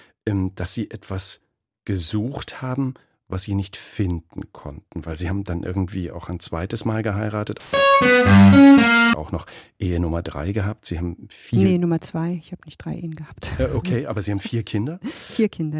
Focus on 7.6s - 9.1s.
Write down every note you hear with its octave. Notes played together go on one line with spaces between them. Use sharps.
C#5
B3
G2
C#4
A#3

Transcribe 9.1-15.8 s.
auch noch Ehe Nummer drei gehabt. Sie haben vier. Nee, Nummer zwei. Ich habe nicht drei Ehen gehabt. Äh, okay, aber sie haben vier Kinder. vier Kinder.